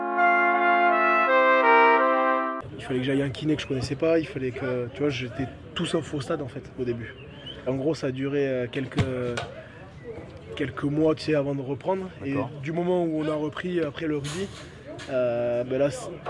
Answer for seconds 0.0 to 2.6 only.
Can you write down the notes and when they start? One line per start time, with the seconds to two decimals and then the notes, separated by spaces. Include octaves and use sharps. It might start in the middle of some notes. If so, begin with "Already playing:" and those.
Already playing: A3 C#4 F4
0.17 F5
0.54 F5
0.90 E5
1.26 C4 E4 G4 C5
1.62 A#4
1.98 C5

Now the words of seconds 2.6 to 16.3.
il fallait que j'aille un kiné que je connaissais pas. Il fallait que, tu vois, j'étais tout sauf au stade en fait au début. En gros, ça a duré euh, quelques, quelques mois tu sais, avant de reprendre. Et du moment où on a repris après le rugby, euh, ben là,